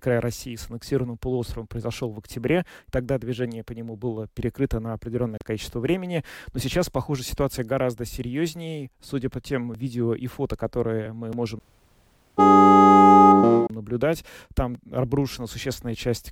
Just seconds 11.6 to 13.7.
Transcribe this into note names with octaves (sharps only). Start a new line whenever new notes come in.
G2 G#4
A#2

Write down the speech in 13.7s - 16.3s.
наблюдать, там обрушена существенная часть